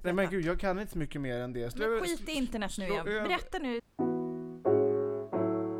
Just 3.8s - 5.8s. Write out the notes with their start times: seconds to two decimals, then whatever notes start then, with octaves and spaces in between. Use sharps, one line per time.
3.99 E3 B3 F#4
4.65 A2 G#3 C#4 F#4
5.32 A2 F#3 A3 E4